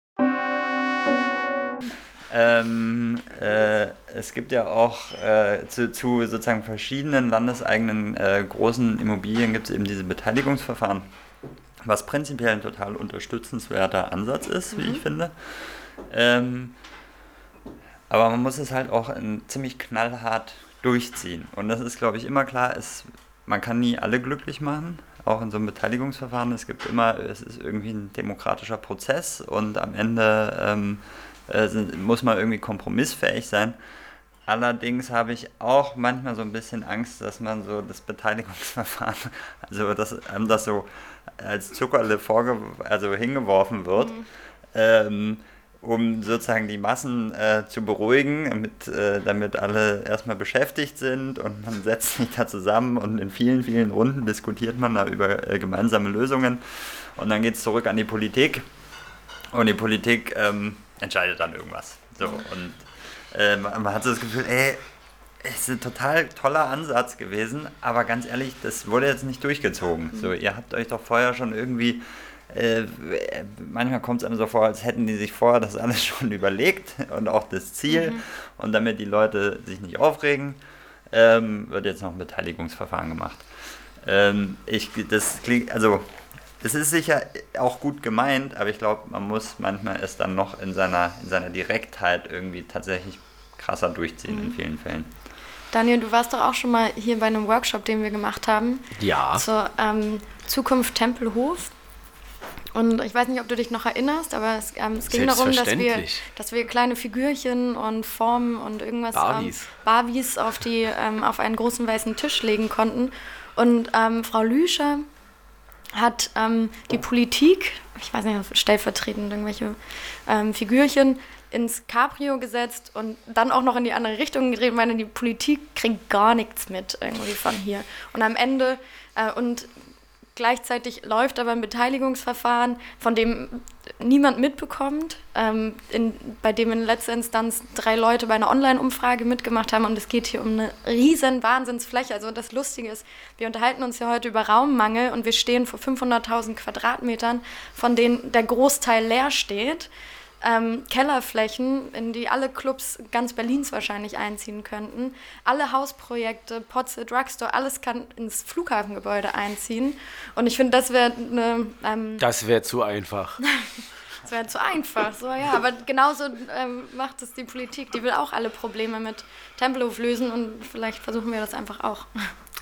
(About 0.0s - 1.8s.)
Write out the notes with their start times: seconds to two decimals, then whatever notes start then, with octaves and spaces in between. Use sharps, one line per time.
0.19 C4 D4 F#4
1.06 B3 C#4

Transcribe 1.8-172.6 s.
Ähm, äh, es gibt ja auch äh, zu, zu, sozusagen verschiedenen landeseigenen äh, großen Immobilien gibt es eben diese Beteiligungsverfahren. was prinzipiell ein total unterstützenswerter Ansatz ist, wie mhm. ich finde. Ähm, aber man muss es halt auch in, ziemlich knallhart durchziehen. Und das ist, glaube ich, immer klar, es, man kann nie alle glücklich machen, auch in so einem Beteiligungsverfahren. Es gibt immer, es ist irgendwie ein demokratischer Prozess und am Ende ähm, äh, muss man irgendwie kompromissfähig sein. Allerdings habe ich auch manchmal so ein bisschen Angst, dass man so das Beteiligungsverfahren, also dass einem das so als Zuckerle vorge also hingeworfen wird. Mhm. Ähm, um sozusagen die Massen äh, zu beruhigen, damit, äh, damit alle erstmal beschäftigt sind und man setzt sich da zusammen und in vielen, vielen Runden diskutiert man da über äh, gemeinsame Lösungen und dann geht es zurück an die Politik und die Politik ähm, entscheidet dann irgendwas. So, und äh, man hat so das Gefühl, ey, es ist ein total toller Ansatz gewesen, aber ganz ehrlich, das wurde jetzt nicht durchgezogen. So, ihr habt euch doch vorher schon irgendwie äh, manchmal kommt es einem so vor, als hätten die sich vorher das alles schon überlegt und auch das Ziel. Mhm. Und damit die Leute sich nicht aufregen, ähm, wird jetzt noch ein Beteiligungsverfahren gemacht. Ähm, ich, das klingt, also das ist sicher auch gut gemeint, aber ich glaube, man muss manchmal es dann noch in seiner, in seiner Direktheit irgendwie tatsächlich krasser durchziehen mhm. in vielen Fällen. Daniel, du warst doch auch schon mal hier bei einem Workshop, den wir gemacht haben. Ja. Zur ähm, Zukunft Tempelhof. Und ich weiß nicht, ob du dich noch erinnerst, aber es, ähm, es ging darum, dass wir, dass wir kleine Figürchen und Formen und irgendwas Barbies, ähm, Barbies auf, die, ähm, auf einen großen weißen Tisch legen konnten. Und ähm, Frau Lüscher hat ähm, die Politik, ich weiß nicht, stellvertretend irgendwelche ähm, Figürchen, ins Cabrio gesetzt und dann auch noch in die andere Richtung gedreht. Ich meine, die Politik kriegt gar nichts mit irgendwie von hier. Und am Ende, äh, und Gleichzeitig läuft aber ein Beteiligungsverfahren, von dem niemand mitbekommt, ähm, in, bei dem in letzter Instanz drei Leute bei einer Online-Umfrage mitgemacht haben. Und es geht hier um eine riesen Wahnsinnsfläche. Also das Lustige ist, wir unterhalten uns ja heute über Raummangel und wir stehen vor 500.000 Quadratmetern, von denen der Großteil leer steht ähm, Kellerflächen, in die alle Clubs ganz Berlins wahrscheinlich einziehen könnten. Alle Hausprojekte, Potze, Drugstore, alles kann ins Flughafengebäude einziehen. Und ich finde, das wäre eine. Ähm, das wäre zu einfach. das wäre zu einfach, so ja. Aber genauso ähm, macht es die Politik. Die will auch alle Probleme mit Tempelhof lösen und vielleicht versuchen wir das einfach auch.